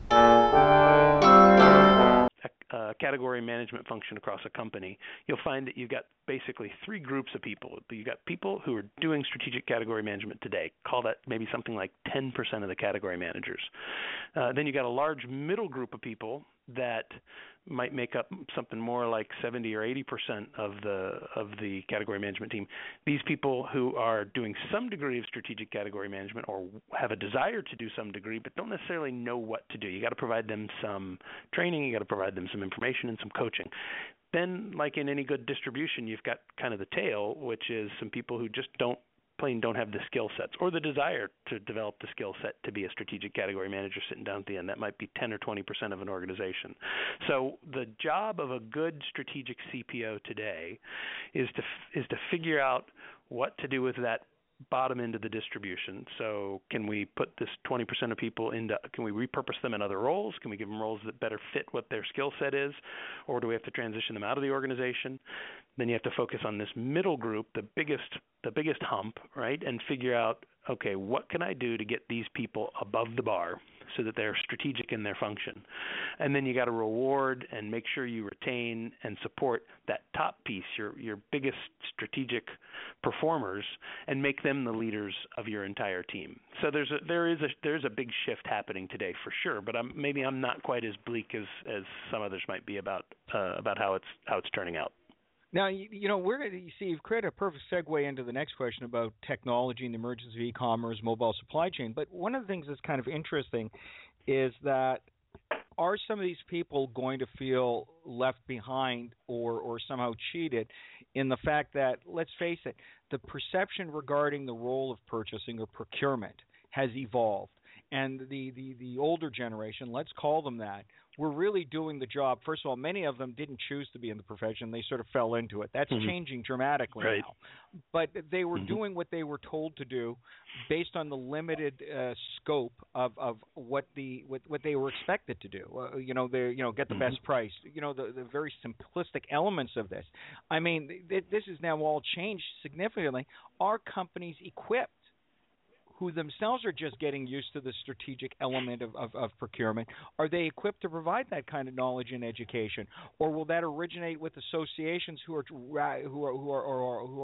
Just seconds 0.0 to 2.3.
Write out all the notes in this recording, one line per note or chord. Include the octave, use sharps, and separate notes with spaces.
A#2 G#4 A4
D3 A3 C#4 G4 G5
D#3
G3 C4 F4 C#6 E6
D2 G4 A4 C6
B2 A3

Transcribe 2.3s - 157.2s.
a category management function across a company, you'll find that you've got basically three groups of people. You've got people who are doing strategic category management today. Call that maybe something like 10% of the category managers. Uh, then you've got a large middle group of people that might make up something more like 70 or 80 percent of the of the category management team. These people who are doing some degree of strategic category management or have a desire to do some degree, but don't necessarily know what to do. You got to provide them some training. You got to provide them some information and some coaching. Then, like in any good distribution, you've got kind of the tail, which is some people who just don't plain don't have the skill sets or the desire to develop the skill set to be a strategic category manager sitting down at the end. That might be 10 or 20 percent of an organization. So the job of a good strategic CPO today is to is to figure out what to do with that bottom end of the distribution. So can we put this 20% of people into can we repurpose them in other roles? Can we give them roles that better fit what their skill set is or do we have to transition them out of the organization? Then you have to focus on this middle group, the biggest the biggest hump, right? And figure out okay, what can I do to get these people above the bar so that they're strategic in their function. And then you got to reward and make sure you retain and support that top piece, your your biggest strategic performers, and make them the leaders of your entire team. So there's a there is a there's a big shift happening today for sure. But I'm, maybe I'm not quite as bleak as as some others might be about uh, about how it's how it's turning out. Now, you, you know, we're you see, you've created a perfect segue into the next question about technology and the emergence of e-commerce, mobile supply chain. But one of the things that's kind of interesting is that are some of these people going to feel left behind or or somehow cheated in the fact that let's face it, the perception regarding the role of purchasing or procurement has evolved and the, the, the older generation, let's call them that, were really doing the job. First of all, many of them didn't choose to be in the profession; they sort of fell into it. That's mm-hmm. changing dramatically right. now. But they were mm-hmm. doing what they were told to do, based on the limited uh, scope of, of what the what, what they were expected to do. Uh, you know, they you know get the mm-hmm. best price. You know, the, the very simplistic elements of this. I mean, th- this is now all changed significantly. Are companies equipped? Who themselves are just getting used to the strategic element of, of, of, procurement, are they equipped to provide that kind of knowledge and education, or will that originate with associations who are who are who are who are, who